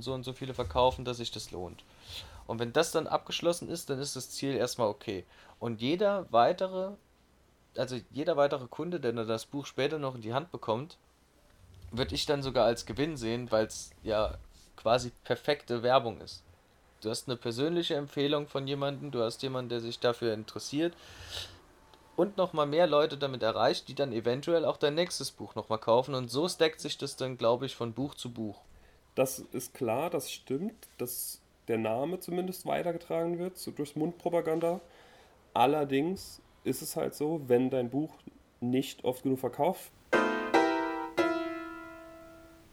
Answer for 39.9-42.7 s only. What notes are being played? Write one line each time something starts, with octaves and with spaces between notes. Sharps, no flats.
A3 B3 D#4 F4 C5
E4 G4 A#4 B4
E4 F4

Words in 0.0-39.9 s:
so und so viele verkaufen, dass sich das lohnt. Und wenn das dann abgeschlossen ist, dann ist das Ziel erstmal okay. Und jeder weitere, also jeder weitere Kunde, der das Buch später noch in die Hand bekommt, würde ich dann sogar als Gewinn sehen, weil es ja quasi perfekte Werbung ist. Du hast eine persönliche Empfehlung von jemandem, du hast jemanden, der sich dafür interessiert und nochmal mehr Leute damit erreicht, die dann eventuell auch dein nächstes Buch nochmal kaufen und so stackt sich das dann, glaube ich, von Buch zu Buch. Das ist klar, das stimmt, dass der Name zumindest weitergetragen wird, so durch Mundpropaganda. Allerdings ist es halt so, wenn dein Buch nicht oft genug verkauft